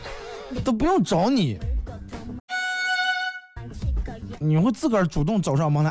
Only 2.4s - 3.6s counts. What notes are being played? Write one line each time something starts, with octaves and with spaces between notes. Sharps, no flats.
F#5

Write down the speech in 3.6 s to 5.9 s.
你会自个儿主动找上门来。